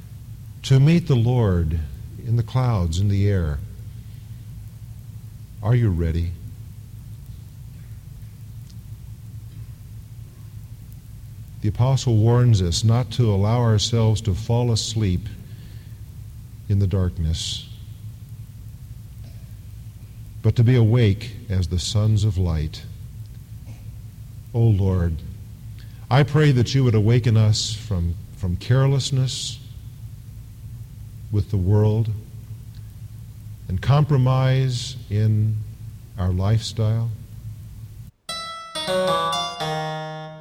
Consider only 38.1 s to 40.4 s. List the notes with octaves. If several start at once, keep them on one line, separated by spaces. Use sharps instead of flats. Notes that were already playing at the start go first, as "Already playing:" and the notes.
E5
D#4
F#3
E3
F5
D#3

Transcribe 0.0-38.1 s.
to meet the Lord in the clouds, in the air. Are you ready? The apostle warns us not to allow ourselves to fall asleep in the darkness, but to be awake as the sons of light. O oh Lord, I pray that you would awaken us from, from carelessness with the world and compromise in our lifestyle.